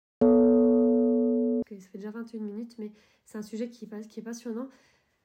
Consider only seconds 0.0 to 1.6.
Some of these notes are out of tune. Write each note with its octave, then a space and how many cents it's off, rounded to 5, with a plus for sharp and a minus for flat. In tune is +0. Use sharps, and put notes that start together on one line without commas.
B3 -15 A4 +0 C#5 +30